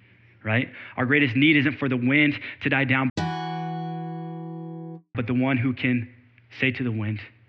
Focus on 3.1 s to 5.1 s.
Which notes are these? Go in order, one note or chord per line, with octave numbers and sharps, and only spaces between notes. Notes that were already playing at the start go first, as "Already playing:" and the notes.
E3 F#4